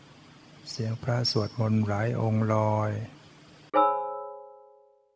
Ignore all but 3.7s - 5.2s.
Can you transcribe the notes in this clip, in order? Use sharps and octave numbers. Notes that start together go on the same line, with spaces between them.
G#4 C5 C#5 G#5 B5 E6